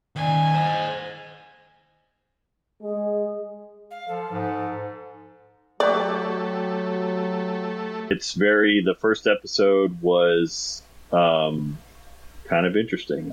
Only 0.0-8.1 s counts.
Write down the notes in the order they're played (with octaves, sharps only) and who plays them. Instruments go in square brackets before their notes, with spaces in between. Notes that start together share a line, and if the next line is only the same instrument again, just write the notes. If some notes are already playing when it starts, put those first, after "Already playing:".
[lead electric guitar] D#3 D5 [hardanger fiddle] G#5
[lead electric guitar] C5 D#5
[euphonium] G#3 [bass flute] G#4
[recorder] F5
[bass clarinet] F3 [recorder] A4
[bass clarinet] G#2
[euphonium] F#3 [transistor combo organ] A3 [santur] F#4 G4 [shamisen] D5